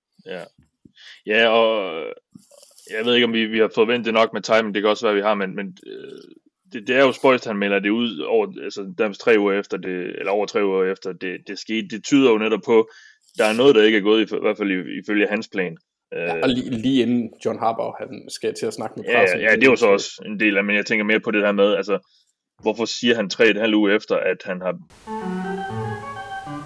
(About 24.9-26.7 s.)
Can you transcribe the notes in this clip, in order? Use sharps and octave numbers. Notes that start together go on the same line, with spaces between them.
A3
F#3
G4
G5
A2
G#4
C#5
G5
D3